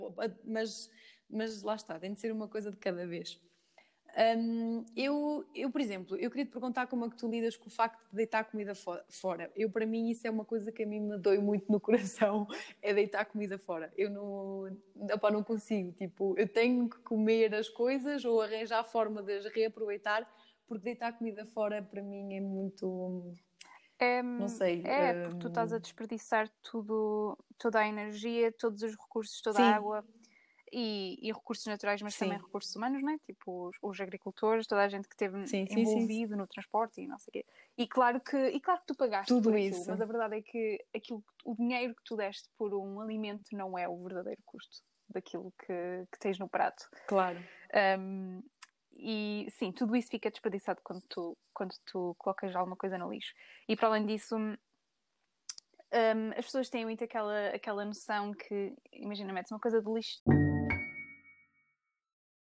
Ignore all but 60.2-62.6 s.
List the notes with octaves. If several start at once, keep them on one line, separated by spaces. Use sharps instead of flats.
F#1 D3 A#6
C#7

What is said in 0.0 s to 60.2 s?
mas mas lá está, tem de ser uma coisa de cada vez. Um, eu, eu, por exemplo, eu queria te perguntar como é que tu lidas com o facto de deitar comida fora. Eu, para mim, isso é uma coisa que a mim me dói muito no coração, é deitar comida fora. Eu não, opa, não consigo, tipo, eu tenho que comer as coisas ou arranjar a forma de as reaproveitar, porque deitar comida fora, para mim, é muito... É, não sei. É, porque tu estás a desperdiçar tudo, toda a energia, todos os recursos, toda Sim. a água e, e recursos naturais, mas sim. também recursos humanos, né? Tipo os, os, agricultores, toda a gente que esteve sim, envolvido sim, no transporte e não sei o quê. E claro que, e claro que tu pagaste tudo isso, mas a verdade é que aquilo, o dinheiro que tu deste por um alimento não é o verdadeiro custo daquilo que, que tens no prato. Claro. Um, e sim, tudo isso fica desperdiçado quando tu, quando tu colocas alguma coisa no lixo. E para além disso, um, as pessoas têm muito aquela, aquela noção que, imagina, metes uma coisa de lixo,